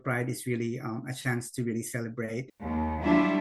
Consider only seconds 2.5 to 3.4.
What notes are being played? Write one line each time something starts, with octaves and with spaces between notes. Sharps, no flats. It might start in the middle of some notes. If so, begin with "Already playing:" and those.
D#2
F#3 G3 D4 E4 F4 E5